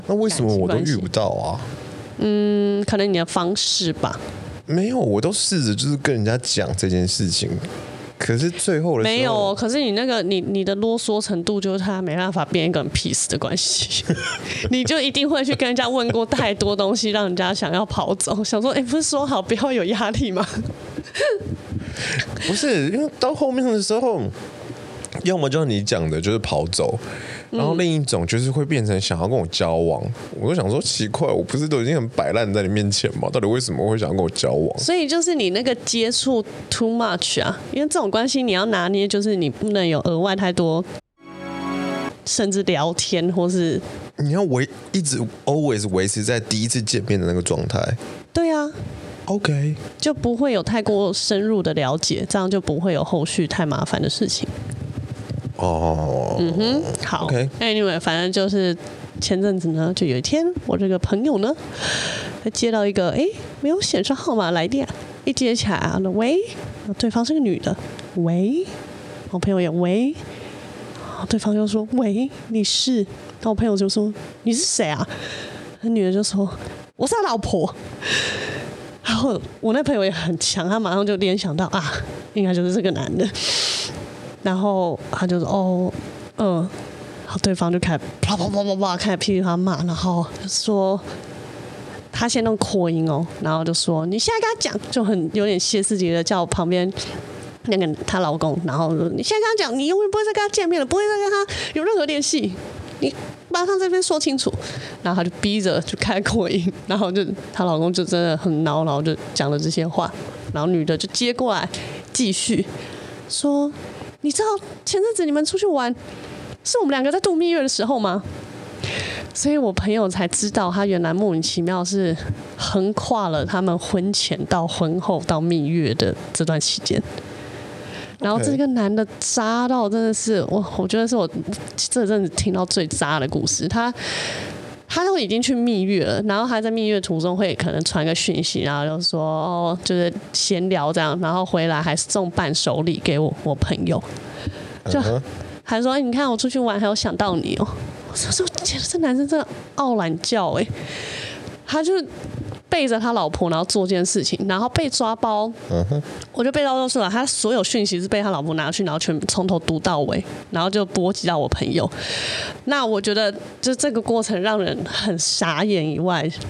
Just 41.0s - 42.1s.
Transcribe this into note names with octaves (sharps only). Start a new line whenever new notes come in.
E2 C#3 F#3 C#4 E4 C#6